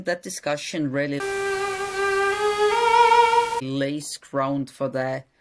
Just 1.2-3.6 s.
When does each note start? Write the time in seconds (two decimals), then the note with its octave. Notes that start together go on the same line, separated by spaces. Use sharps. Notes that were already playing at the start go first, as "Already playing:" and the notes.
Already playing: G4
1.92 G4
2.32 G#4
2.71 A#4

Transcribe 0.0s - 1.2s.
that discussion really